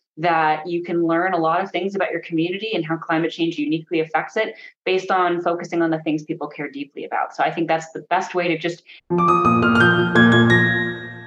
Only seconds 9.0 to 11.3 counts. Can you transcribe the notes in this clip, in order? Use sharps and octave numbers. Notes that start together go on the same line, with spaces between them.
F3
D6
F3 D#6
A#2 D#6
A#2 F6
F6
F3 G6
F3
A#2 G#6
A#2 G#6
F3 A#6